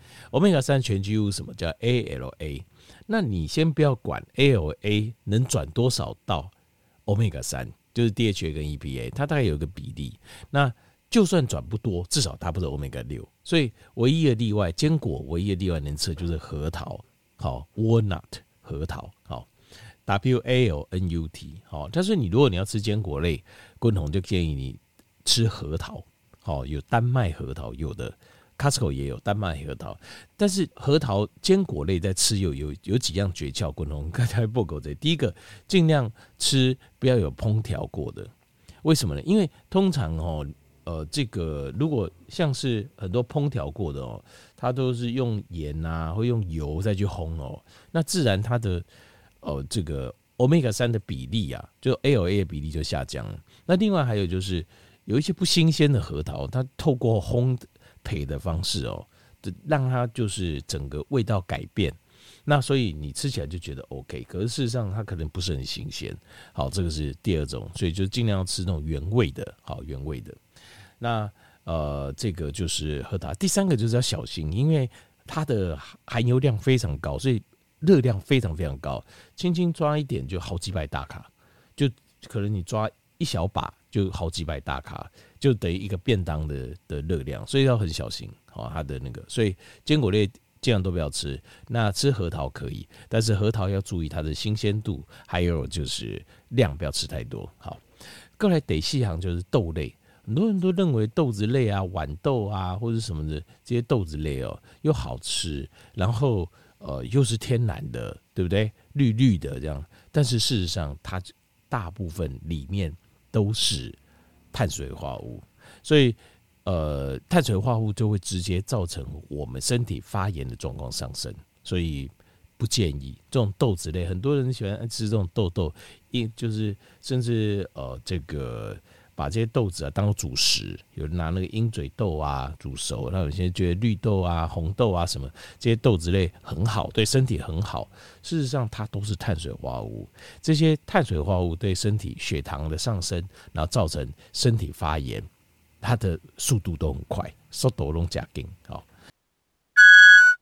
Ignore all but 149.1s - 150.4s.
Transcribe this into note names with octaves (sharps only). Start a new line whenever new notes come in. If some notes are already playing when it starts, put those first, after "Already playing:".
F#6 G#6